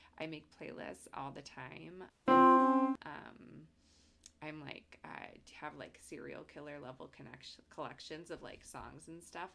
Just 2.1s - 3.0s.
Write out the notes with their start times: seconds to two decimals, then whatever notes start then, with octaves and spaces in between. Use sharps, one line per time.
2.28 C4 F4
2.58 C#4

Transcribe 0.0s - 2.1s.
I make playlists all the time.